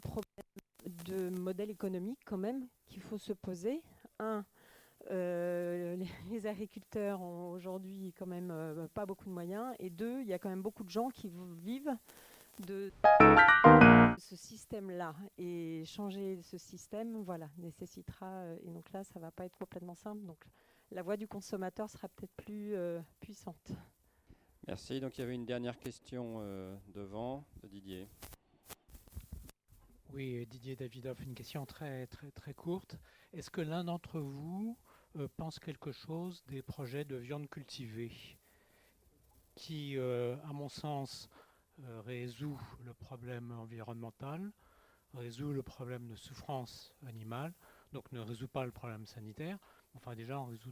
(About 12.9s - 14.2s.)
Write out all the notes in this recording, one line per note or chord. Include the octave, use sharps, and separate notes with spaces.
D#5 F5 G#5
C#2 D#4 A4 E6 D7
F5 A5 F6 G6 B6
D6 F#6 A#6
D#2 D#3 B3 A#4 F5 C6
A#1 A#3 F#6 D#7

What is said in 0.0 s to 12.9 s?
problème de modèle économique quand même qu'il faut se poser. Un, euh, les, agriculteurs ont aujourd'hui quand même euh, pas beaucoup de moyens. Et deux, il y a quand même beaucoup de gens qui vivent de